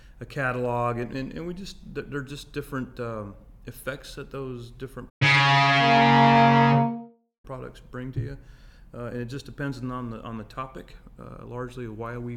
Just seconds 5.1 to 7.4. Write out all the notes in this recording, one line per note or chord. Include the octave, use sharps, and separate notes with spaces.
C#3
A#3